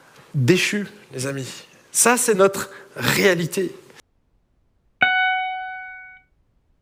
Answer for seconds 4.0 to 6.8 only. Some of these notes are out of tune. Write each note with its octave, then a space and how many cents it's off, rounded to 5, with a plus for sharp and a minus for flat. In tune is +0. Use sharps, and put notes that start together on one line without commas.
F#5 +15